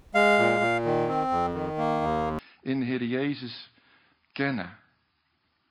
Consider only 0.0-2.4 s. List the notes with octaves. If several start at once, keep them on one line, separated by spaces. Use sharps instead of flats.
G#3 F5
A#2
A#2
D#3
C4
F2
D#3
A#3
D#2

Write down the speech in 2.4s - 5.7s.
in de Heer Jezus kennen.